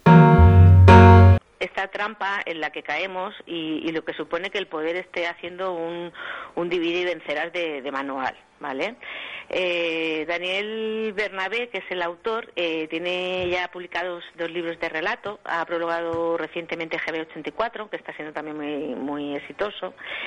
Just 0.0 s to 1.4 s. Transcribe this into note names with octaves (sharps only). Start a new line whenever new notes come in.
E3 F#3 A#3
D#3
E2
F#2
F#3 A#3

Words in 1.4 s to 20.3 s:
esta trampa en la que caemos y, lo que supone que el poder esté haciendo un, un dividir y vencerás de manual, ¿vale? Eh, Daniel Bernabé, que es el autor, eh, tiene ya publicados dos libros de relato, ha prologado recientemente GB84, que está siendo también muy, muy exitoso,